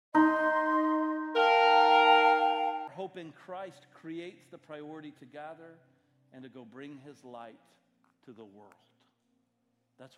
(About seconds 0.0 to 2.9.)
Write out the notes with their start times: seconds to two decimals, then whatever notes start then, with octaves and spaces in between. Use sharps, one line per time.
0.15 D#4 D#5 C6
1.36 A#4 F5 G5 A5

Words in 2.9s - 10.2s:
hope in Christ creates the priority to gather and to go bring His light to the world. That's